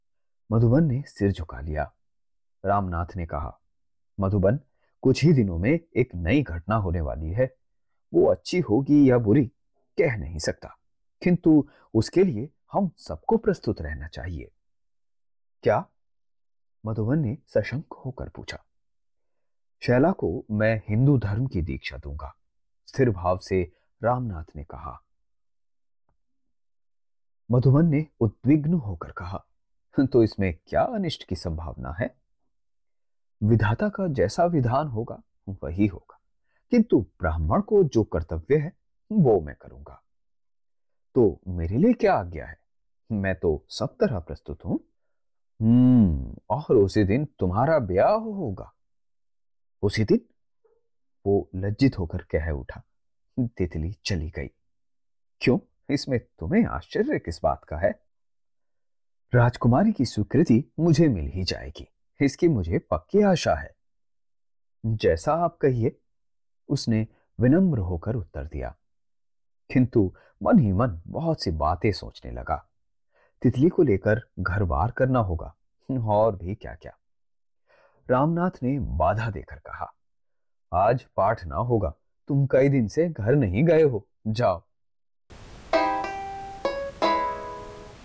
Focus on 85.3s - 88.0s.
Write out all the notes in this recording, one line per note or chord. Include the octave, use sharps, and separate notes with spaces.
D#4 E4 G4 C5 E5
G4
C#5
G#3 E4 B4 C#5 B5